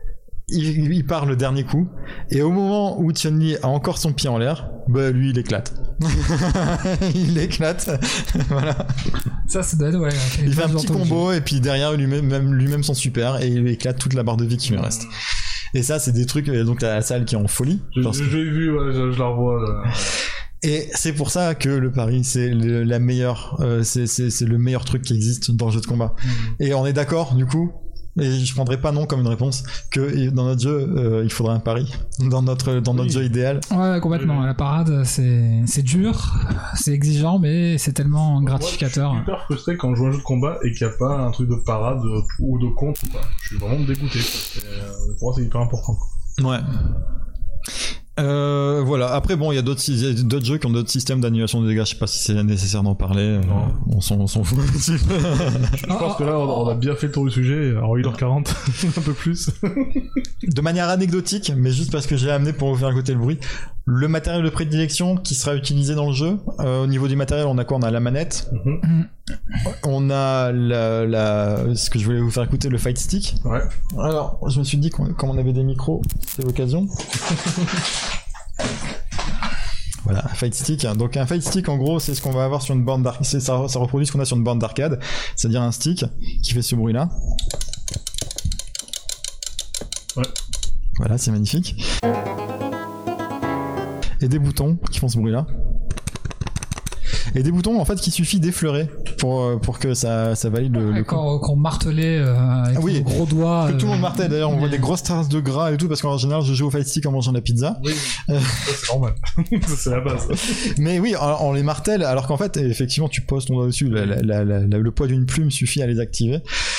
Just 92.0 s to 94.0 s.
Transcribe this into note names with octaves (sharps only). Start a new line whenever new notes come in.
G#2 E3 G3 A#3
G#3
G3
G#3
C4
C#4
E4
F4
E4
C#4
F2 C#3 E3 G3 E4
G4